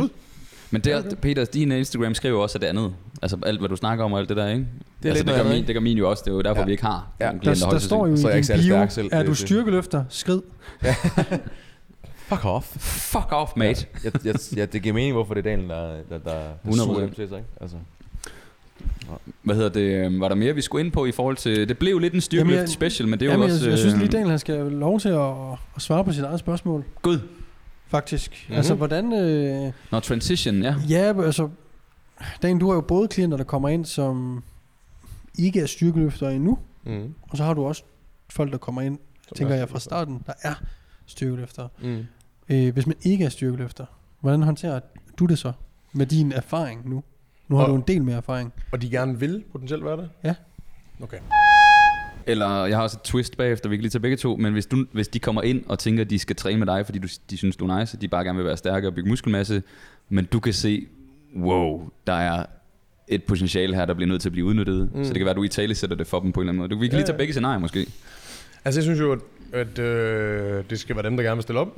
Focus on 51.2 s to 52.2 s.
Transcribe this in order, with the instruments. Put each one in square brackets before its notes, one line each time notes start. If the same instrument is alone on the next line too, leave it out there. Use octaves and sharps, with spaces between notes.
[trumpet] G#5